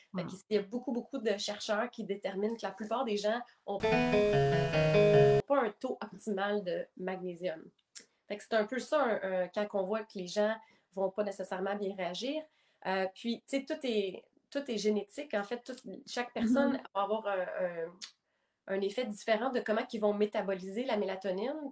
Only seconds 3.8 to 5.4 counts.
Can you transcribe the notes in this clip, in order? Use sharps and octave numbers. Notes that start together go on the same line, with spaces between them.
A3
E3 B3
G#3
C#3
E3
D#3 C#4
G#3
C#3